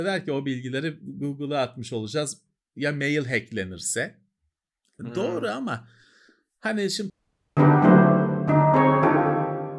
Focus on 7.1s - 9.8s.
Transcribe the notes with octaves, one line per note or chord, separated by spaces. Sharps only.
D3 D#3 B3 D4 G4 B4
D#3 F#3 A3 D4 E4 C5
D3 D4 D#4
C4 G#4 C#5
D#3 D4 F4 G4 A4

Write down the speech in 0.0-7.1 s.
da der ki o bilgileri Google'a atmış olacağız. Ya mail hacklenirse. Hmm. Doğru ama Hani şimdi